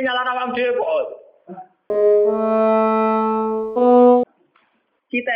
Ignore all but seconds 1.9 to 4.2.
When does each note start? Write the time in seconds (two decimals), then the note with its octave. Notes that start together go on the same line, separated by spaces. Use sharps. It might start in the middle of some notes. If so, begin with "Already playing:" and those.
Already playing: G#3
2.27 A3
3.76 B3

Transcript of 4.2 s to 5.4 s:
Kita